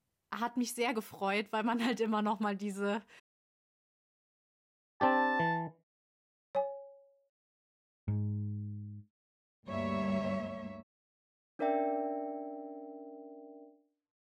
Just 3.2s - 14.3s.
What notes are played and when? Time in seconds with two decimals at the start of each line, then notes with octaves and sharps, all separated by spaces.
5.01 C4 D4 G4 A5
5.40 E3
6.55 C#5 G#5
8.08 G#2
9.66 D2 G2 G3 A#3 C#5 E5
11.59 C#4 D4 A#4 D5 E5 G5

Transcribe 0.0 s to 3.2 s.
hat mich sehr gefreut, weil man halt immer noch mal diese,